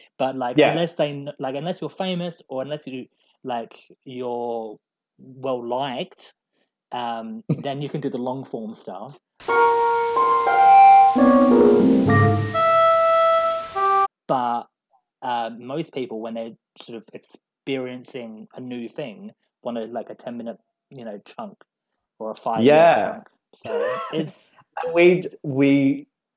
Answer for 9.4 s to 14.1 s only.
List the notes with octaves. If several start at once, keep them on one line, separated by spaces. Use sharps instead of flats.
A#4 C#6
C6
F5 G5
B3 C4 D#4 C#5 D5
A#3 B3 F4 G#4 A#4 B4
G3 A3 C4 E4
G#2 C#3 A4 F5 D6 A#6
E5
G4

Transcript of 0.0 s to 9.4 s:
but like Yeah. unless they like unless you're famous or unless you like you're well liked um then you can do the long form stuff.